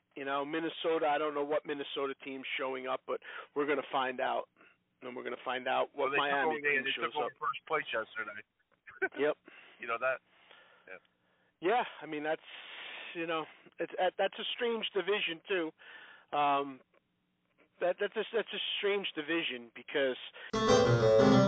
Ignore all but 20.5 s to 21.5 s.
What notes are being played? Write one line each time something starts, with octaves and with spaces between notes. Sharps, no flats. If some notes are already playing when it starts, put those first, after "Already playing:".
A3
E2 A2 C5 G5
A#2
A2
D#2 G#2 C3
G3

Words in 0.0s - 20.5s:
You know, Minnesota. I don't know what Minnesota team's showing up, but we're going to find out, and we're going to find out what Well, Miami took over, they, team they shows took up. first place yesterday. Yep. You know that. Yeah, yeah, I mean that's you know it's that's a strange division too. Um, that that's a, that's a strange division because